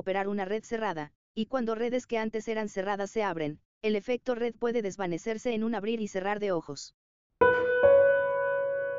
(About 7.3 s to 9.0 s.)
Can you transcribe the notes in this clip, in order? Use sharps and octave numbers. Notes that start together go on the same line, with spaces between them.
B4
C#5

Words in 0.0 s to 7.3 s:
operar una red cerrada, y cuando redes que antes eran cerradas se abren, el efecto red puede desvanecerse en un abrir y cerrar de ojos.